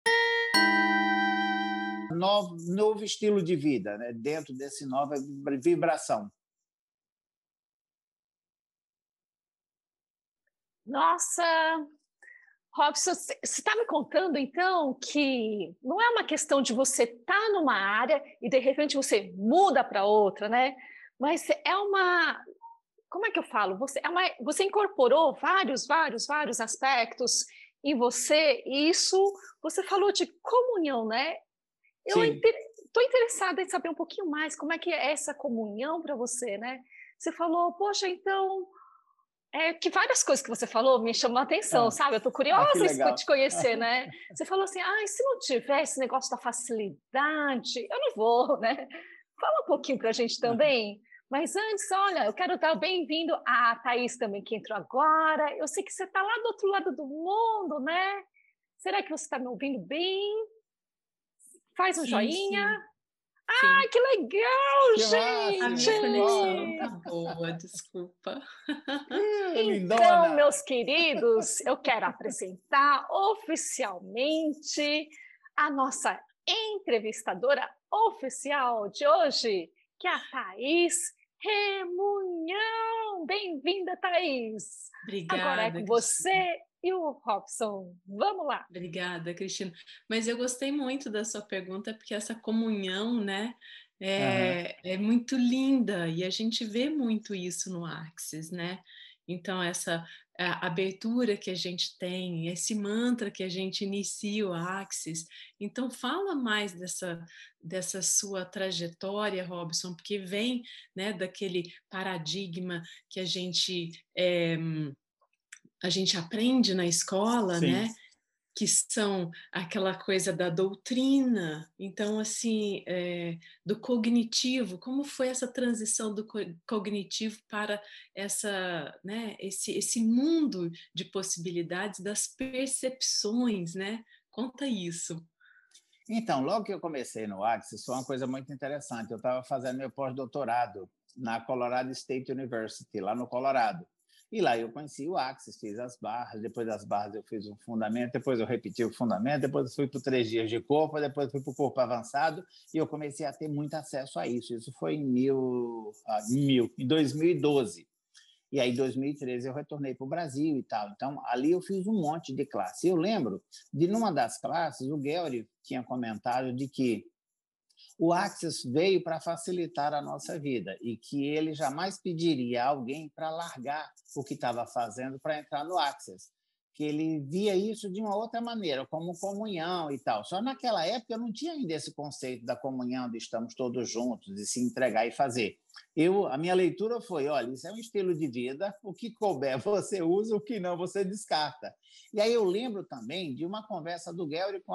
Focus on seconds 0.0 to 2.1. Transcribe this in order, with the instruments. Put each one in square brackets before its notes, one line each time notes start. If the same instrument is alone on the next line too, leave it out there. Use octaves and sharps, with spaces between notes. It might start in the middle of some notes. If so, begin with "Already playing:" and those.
[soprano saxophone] A#4 [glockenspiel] A#6 B6
[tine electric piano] G#3 D#4 E4 [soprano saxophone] G5 [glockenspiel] B5 G6 B6